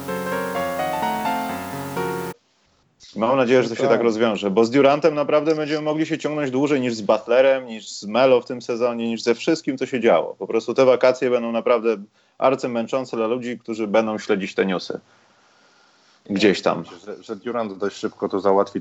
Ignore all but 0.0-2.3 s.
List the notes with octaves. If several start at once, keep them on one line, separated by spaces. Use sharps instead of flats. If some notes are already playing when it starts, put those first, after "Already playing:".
Already playing: F#2 C#3 C4
F#3 A4 C5
C5
C4 A#4 C#5
F2 C#5 F5
D#3 D#5 F#5
A5
A3 F#5 A#5
C4 F5 A5
F#2
C#3
F3 F#4 A#4